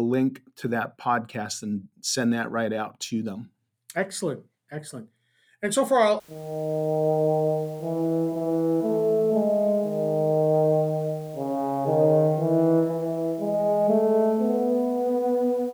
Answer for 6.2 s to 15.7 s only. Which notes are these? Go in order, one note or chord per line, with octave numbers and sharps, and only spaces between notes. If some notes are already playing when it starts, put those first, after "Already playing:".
D#3
E3
E3
A3
G#3
D#3
C#3
D#3
E3
E3
G#3
A3
B3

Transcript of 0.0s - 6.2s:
a link to that podcast and send that right out to them. Excellent, excellent. And so for our,